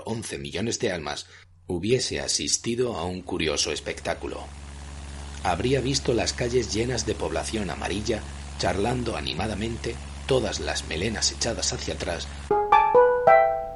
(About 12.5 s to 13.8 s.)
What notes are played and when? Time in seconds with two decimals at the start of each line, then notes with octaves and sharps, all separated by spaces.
12.51 G#4
12.72 G#5 A5 D6
12.95 B4
13.27 E5 G5